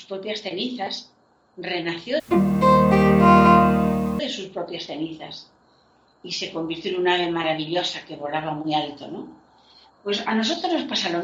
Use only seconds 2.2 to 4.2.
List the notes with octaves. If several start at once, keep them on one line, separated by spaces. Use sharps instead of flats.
D#2 D#3 G3 F4
C5
G4
F4